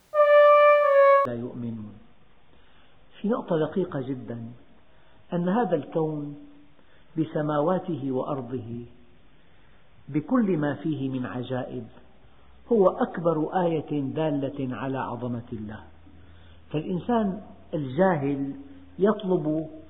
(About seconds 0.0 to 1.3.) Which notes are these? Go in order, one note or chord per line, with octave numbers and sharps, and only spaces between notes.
D5
C#5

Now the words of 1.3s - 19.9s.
لا يؤمنون. في نقطة دقيقة جدا أن هذا الكون بسماواته وأرضه بكل ما فيه من عجائب هو أكبر آية دالة على عظمة الله. فالإنسان الجاهل يطلب